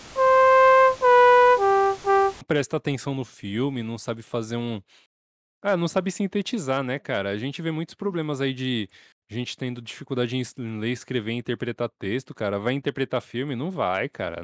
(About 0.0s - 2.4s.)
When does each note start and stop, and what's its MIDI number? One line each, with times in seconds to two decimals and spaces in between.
0.18 0.90 72
1.02 1.54 71
1.59 1.91 67
2.06 2.28 67